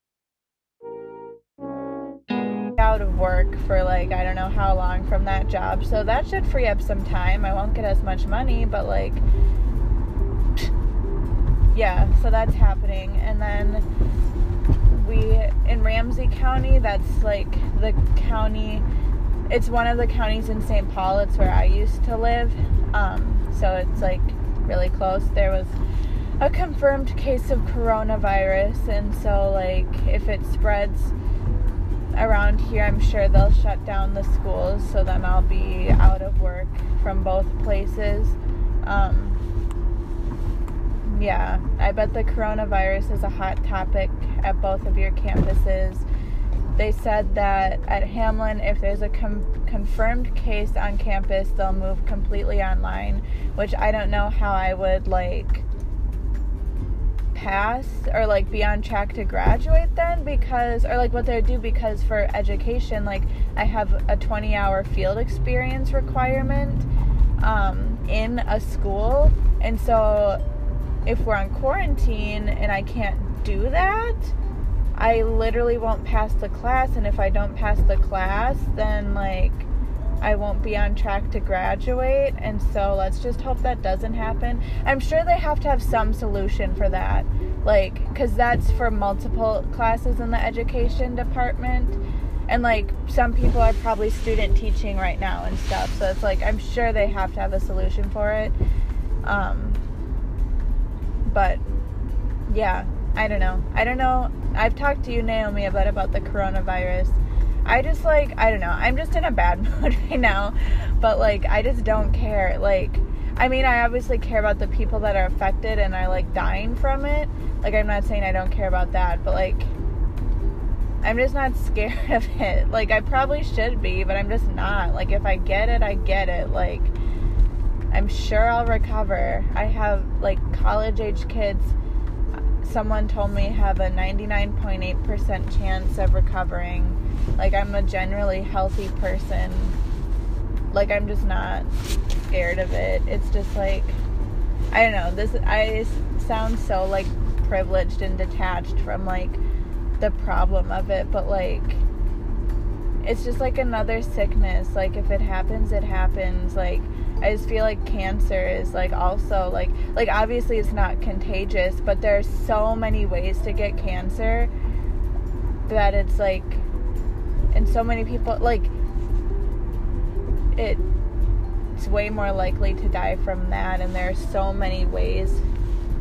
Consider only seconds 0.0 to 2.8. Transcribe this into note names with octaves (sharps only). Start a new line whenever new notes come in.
A1 G4 A#4
C2 C#4
G2 A#2 G#3 B3